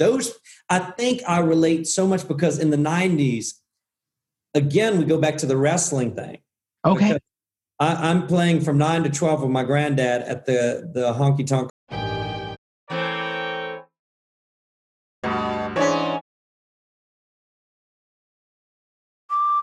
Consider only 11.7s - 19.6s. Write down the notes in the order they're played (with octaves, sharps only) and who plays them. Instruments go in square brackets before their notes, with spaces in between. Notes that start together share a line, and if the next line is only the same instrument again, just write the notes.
[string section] A1 G2 D#3 G4 G5 G#5
[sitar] E3 A3 C4 [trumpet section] A#4 C#5 G5
[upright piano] D2 G2 [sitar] B2
[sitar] G#2 C#4 [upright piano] E3 D4 C#5
[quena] D6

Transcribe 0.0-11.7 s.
Those I think I relate so much because in the 90s, again, we go back to the wrestling thing. Okay. I, I'm playing from nine to twelve with my granddad at the the Honky Tonk